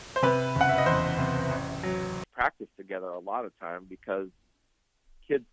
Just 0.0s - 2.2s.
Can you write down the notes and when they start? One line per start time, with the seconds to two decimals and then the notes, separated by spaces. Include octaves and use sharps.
0.16 C5
0.23 C3 B4
0.55 F#1
0.61 F#5
0.69 E5
0.78 D#5
0.86 E2 C5
1.18 C3
1.50 A1
1.83 F#3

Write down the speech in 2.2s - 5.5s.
practice together a lot of time because kids